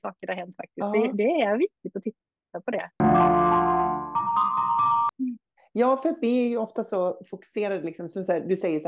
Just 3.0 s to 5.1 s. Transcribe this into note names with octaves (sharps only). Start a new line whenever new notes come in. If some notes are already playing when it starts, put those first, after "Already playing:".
Already playing: D2 D3 F3
D6
A5 C6
A5 C6
A#5 D6
C6 D#6
A#5 D6
A#5 D6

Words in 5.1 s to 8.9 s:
Mm. Ja, för att vi är ju ofta så fokuserade, liksom, som här, du säger så